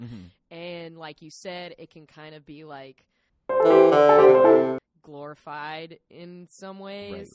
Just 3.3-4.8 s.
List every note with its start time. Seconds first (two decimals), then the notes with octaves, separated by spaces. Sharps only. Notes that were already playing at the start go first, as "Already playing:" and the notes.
3.49 C5
3.60 E3 A4
3.70 G4 C5
3.92 D3
4.09 A4
4.18 D3 G4 C5
4.27 C3
4.35 C5
4.44 C3 E4 A4